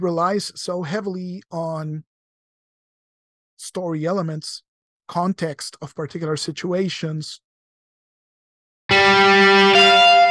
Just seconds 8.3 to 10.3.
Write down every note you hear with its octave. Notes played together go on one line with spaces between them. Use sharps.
G3
F5